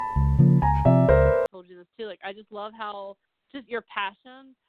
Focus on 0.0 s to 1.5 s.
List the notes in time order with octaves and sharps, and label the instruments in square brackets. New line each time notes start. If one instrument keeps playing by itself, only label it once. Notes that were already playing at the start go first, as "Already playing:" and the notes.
Already playing: [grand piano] A5 B5
[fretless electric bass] C#2
C#3 F3 A#3
[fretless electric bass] C#2 [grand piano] G#5 A#5
[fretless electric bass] C3 F3 [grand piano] D5 E5
[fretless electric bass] C#2 [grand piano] A#4 C5
[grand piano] B4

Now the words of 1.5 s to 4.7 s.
told you this too like I just love how just your passion